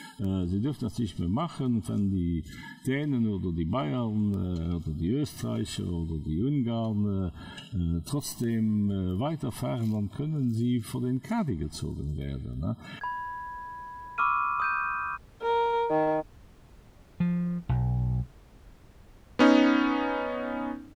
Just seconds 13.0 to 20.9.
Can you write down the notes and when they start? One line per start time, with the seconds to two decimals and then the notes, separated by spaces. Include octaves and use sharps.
13.01 B5 G#6
14.18 B5 C#6 D6 E6 F6 D#7
14.60 D#6 G6 D#7
15.42 A#4
15.90 D#3
17.20 F3
17.69 B1
19.39 B3 C#4 D#4